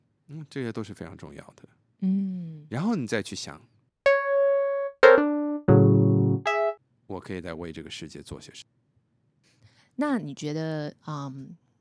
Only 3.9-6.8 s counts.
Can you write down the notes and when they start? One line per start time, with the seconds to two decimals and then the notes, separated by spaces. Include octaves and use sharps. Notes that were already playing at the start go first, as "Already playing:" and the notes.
4.06 C#5
5.03 C4 A4 A#4 C5 C#5
5.18 D4
5.68 A2 C#3 F#3
6.46 G#4 E5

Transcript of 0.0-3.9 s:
嗯，这些都是非常重要的。嗯，然后你再去想，